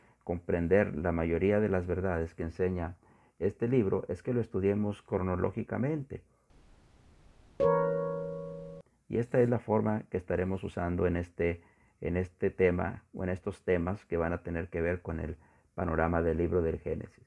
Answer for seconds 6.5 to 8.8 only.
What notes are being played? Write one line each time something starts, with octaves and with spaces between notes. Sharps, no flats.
E3 A#4 B4 C#5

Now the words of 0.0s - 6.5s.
comprender la mayoría de las verdades que enseña este libro es que lo estudiemos cronológicamente.